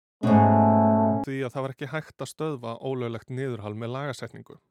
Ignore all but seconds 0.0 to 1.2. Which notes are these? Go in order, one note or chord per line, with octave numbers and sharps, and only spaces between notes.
G#2 B2 A3 C#4